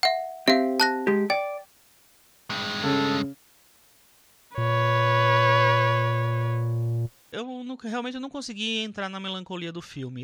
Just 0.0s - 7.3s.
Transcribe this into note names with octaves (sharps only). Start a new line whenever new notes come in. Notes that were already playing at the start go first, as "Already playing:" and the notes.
E5 F#5
C4 G4 E5 F5
A5 F#6 A#6
G#3 G4
D5 G5
G2 G#3
C#3 A4
A#2 B4 C#5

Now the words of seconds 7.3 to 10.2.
Eu não- realmente eu não consegui entrar na melancolia do filme.